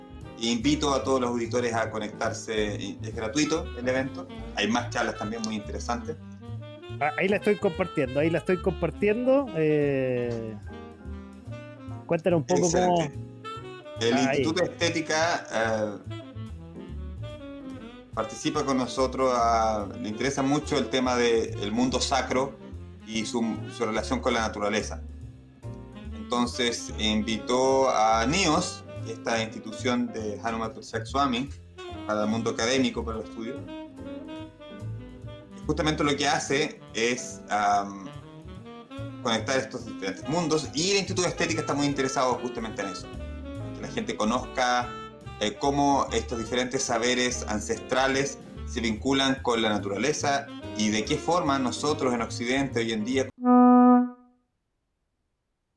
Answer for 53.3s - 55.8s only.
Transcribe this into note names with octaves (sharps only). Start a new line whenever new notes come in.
B3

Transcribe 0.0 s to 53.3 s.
Invito a todos los auditores a conectarse, es gratuito el evento. Hay más charlas también muy interesantes. Ah, ahí la estoy compartiendo, ahí la estoy compartiendo. Eh... Cuéntanos un poco cómo. El Instituto de Estética eh, participa con nosotros, le interesa mucho el tema del mundo sacro y su, relación con la naturaleza. Entonces invitó a NIOS, esta institución de Hanumat Swami, para el mundo académico, para el estudio. Justamente lo que hace es conectar estos diferentes mundos y el Instituto de Estética está muy interesado justamente en eso. Que la gente conozca eh, cómo estos diferentes saberes ancestrales se vinculan con la naturaleza y de qué forma nosotros en Occidente hoy en día